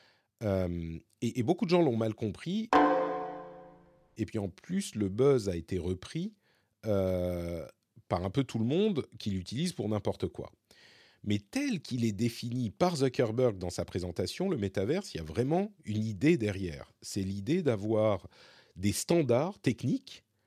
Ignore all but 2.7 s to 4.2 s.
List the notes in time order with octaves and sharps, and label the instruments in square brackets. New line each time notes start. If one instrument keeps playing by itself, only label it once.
[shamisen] D3 F3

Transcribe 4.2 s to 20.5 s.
Et puis en plus, le buzz a été repris par un peu tout le monde qui l'utilise pour n'importe quoi. Mais tel qu'il est défini par Zuckerberg dans sa présentation, le métaverse, il y a vraiment une idée derrière. C'est l'idée d'avoir des standards techniques,